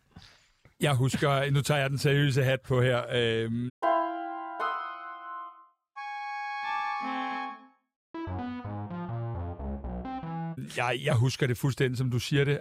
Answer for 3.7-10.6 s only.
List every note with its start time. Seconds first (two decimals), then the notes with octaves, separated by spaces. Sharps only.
3.82 E4 F5 G5 C6
4.60 F#5 C6 D#6 E6
5.97 G#5 C#6
6.63 A5 D6
7.00 A3 C4
8.14 E4
8.27 F#2
8.39 B3
8.65 G#2
8.90 F3
9.09 A#2
9.34 F2
9.59 C#2
9.84 B1
10.05 C4
10.23 E3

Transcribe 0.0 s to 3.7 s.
Jeg husker, nu tager jeg den seriøse hat på her, øh,